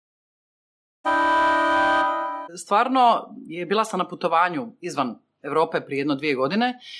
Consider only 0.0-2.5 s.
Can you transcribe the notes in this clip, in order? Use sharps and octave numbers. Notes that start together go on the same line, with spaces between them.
D4 E4 D#5 G5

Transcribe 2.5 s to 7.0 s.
stvarno je bila sam na putovanju izvan Europe prije jedno dvije godine